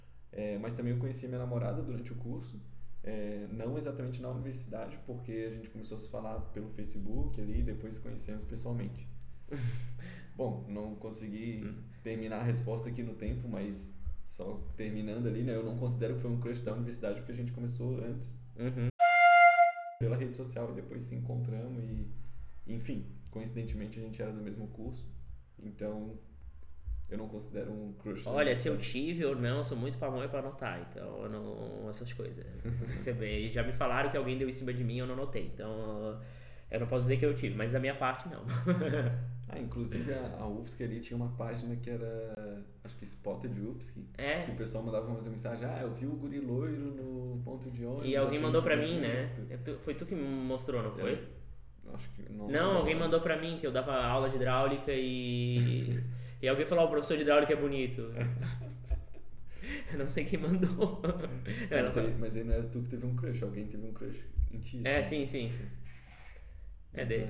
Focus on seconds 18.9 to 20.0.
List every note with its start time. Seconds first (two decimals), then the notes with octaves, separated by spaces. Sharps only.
19.00 F5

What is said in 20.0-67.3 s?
pela rede social e depois se encontramos e, enfim, coincidentemente a gente era do mesmo curso, então eu não considero um crush. Olha, se eu tive ou não, eu sou muito e pra anotar, então eu não. essas coisas. Você já me falaram que alguém deu em cima de mim e eu não notei, então eu não posso dizer que eu tive, mas da minha parte não. ah, inclusive a, a UFSC ali tinha uma página que era, acho que Spotted UFSC, é. que o pessoal mandava fazer mensagem, ah, eu vi o guri loiro no ponto de ônibus. E alguém mandou pra mim, né? É foi tu que me mostrou, não foi? Não. Não, alguém mandou pra mim que eu dava aula de hidráulica e. e alguém falou, oh, o professor de hidráulica é bonito. Eu não sei quem mandou. É, mas, aí, mas aí não era tu que teve um crush, alguém teve um crush em ti. É, assim. sim, sim. É dele.